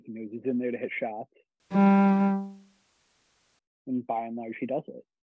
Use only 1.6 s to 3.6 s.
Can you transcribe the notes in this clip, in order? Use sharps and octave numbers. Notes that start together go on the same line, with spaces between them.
G3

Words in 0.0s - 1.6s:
He knows he's in there to hit shots,